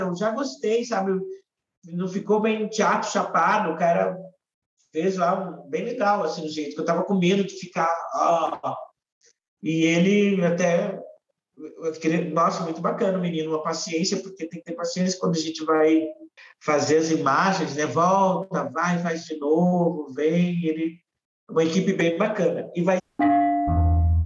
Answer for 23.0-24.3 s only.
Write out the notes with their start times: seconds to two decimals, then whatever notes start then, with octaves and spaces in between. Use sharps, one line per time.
23.19 D4 F5 B6
23.67 G1 E2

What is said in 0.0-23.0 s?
Eu já gostei, sabe? Não ficou bem teatro chapado, o cara fez lá um, bem legal, assim, do jeito que eu estava com medo de ficar. Ah. E ele até. Nossa, muito bacana, menino, uma paciência, porque tem que ter paciência quando a gente vai fazer as imagens, né? Volta, vai, faz de novo, vem. Ele uma equipe bem bacana. E vai